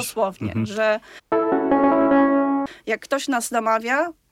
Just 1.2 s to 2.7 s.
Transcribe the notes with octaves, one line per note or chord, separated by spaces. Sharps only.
E4 A4
C#4 F#4
C#4
C#4
E4
C#4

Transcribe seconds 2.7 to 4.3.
jak ktoś nas namawia,